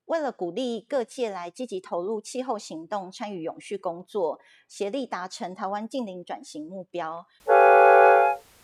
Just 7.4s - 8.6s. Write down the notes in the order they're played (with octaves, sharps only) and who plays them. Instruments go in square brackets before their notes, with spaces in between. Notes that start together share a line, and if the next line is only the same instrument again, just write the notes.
[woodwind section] G4 A4 B4 C#5 F5 G#5